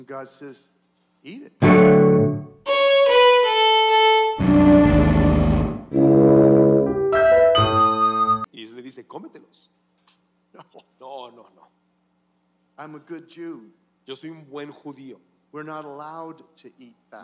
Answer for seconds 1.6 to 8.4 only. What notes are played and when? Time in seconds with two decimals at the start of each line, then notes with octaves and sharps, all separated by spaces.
1.62 A2 D3 F#3 G3 A3
2.67 C#5
3.08 B4
3.45 A4
3.90 A4
4.39 C2 F#2 D4
4.84 A1 D#2 G#2
5.93 C#2 E4
6.86 G4
7.12 E5 E6 G6
7.32 B4
7.55 A2 D#6 F#7